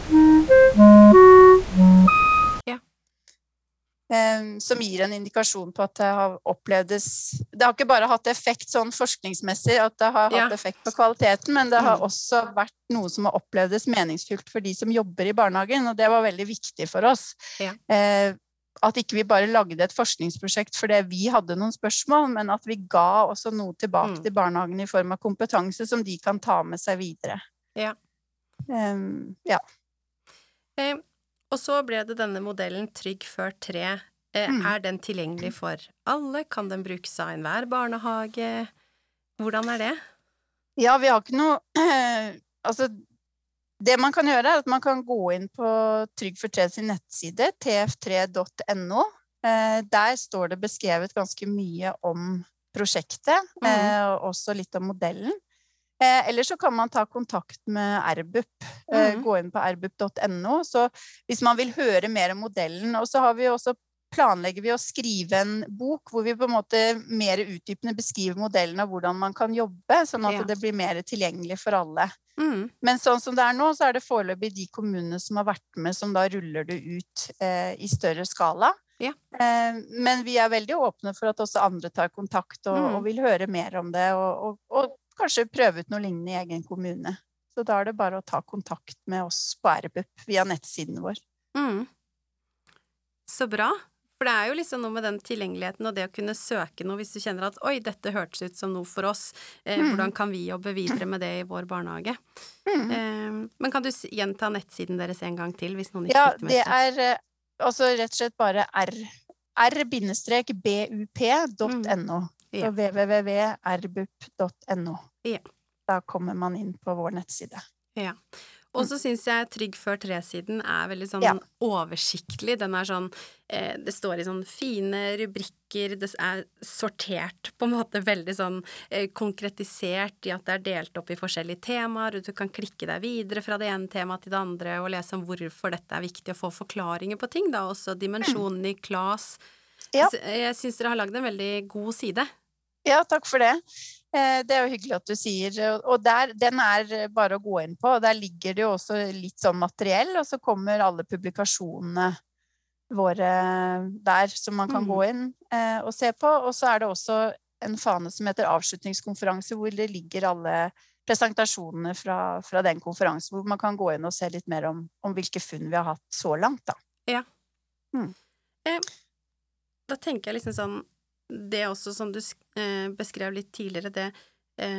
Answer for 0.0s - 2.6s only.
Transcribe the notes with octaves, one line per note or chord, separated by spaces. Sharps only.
D#4
C5
G#3
F#4
F#3
D#6